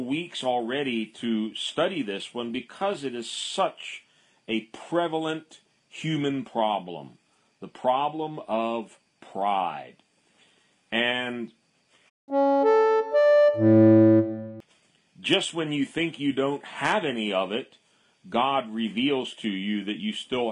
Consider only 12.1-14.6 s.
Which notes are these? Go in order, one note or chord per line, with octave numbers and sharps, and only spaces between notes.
C#4
A4
D5
A2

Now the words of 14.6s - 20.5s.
just when you think you don't have any of it, God reveals to you that you still